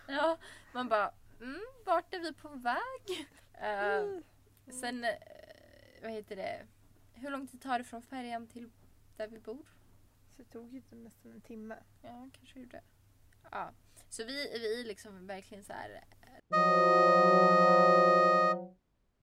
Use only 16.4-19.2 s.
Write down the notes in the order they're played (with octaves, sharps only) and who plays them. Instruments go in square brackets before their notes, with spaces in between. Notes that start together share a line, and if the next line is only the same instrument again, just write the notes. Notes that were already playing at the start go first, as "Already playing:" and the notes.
[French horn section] F3 F#3 [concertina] D#5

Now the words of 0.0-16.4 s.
ja, man bara mm, vart är vi på väg? Eh, Mm. sen, vad heter det? Hur lång tid tar det från färjan till där vi bor? Så det tog ju typ nästan en timme. Ja, kanske gjorde det. Ja. Så vi, vi är liksom verkligen så här